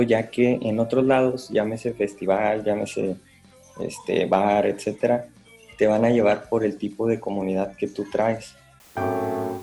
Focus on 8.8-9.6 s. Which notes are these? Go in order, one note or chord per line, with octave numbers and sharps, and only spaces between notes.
G#1 F#2 A2 A3 G5 D6